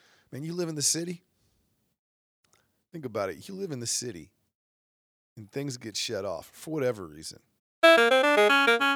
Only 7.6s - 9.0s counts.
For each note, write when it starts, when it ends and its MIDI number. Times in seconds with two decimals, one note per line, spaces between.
7.83 7.94 64
7.97 8.11 58
8.11 8.19 60
8.23 8.34 62
8.37 8.49 56
8.49 8.66 61
8.67 8.75 58
8.81 8.93 61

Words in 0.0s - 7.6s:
man, you live in the city. Think about it. You live in the city and things get shut off for whatever reason.